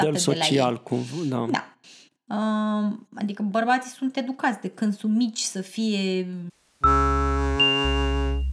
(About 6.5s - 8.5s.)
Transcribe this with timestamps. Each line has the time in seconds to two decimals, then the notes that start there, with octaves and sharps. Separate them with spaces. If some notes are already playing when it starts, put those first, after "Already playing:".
6.84 C#2 C#3 E6
7.60 F7
7.84 C2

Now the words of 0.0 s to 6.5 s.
model social, de cum, da. da. Adică bărbații sunt educați de când sunt mici să fie